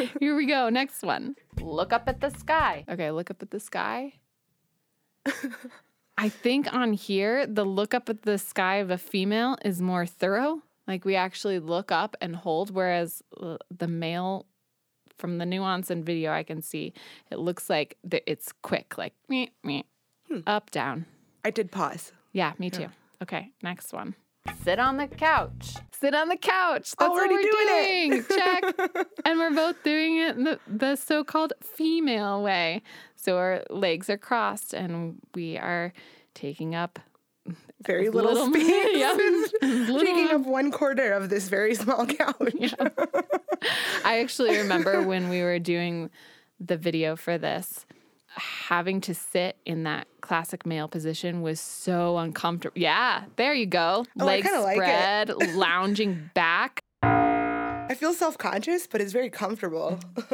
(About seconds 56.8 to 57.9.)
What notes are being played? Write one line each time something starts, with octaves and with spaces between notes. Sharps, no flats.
A#1